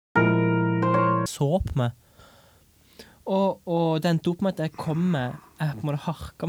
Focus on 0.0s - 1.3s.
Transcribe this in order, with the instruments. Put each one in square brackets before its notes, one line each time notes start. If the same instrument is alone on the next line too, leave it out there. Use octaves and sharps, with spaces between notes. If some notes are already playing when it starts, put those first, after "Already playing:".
[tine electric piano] A#2 F3 G#3 E4 [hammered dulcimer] A#4
[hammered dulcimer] C5
C#5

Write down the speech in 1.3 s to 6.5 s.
så på meg. Og, og det endte opp med at jeg kom med Jeg på en måte harka